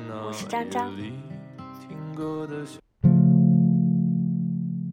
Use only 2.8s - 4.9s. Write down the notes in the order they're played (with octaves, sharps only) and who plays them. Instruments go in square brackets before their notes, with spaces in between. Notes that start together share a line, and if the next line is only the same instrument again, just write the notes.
[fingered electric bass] C#3 F3 A3